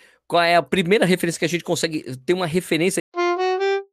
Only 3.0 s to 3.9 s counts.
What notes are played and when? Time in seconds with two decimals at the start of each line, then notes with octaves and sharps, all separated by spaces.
3.17 F4
3.39 F#4
3.60 G4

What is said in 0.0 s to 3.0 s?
Qual é a primeira referência que a gente consegue ter uma referência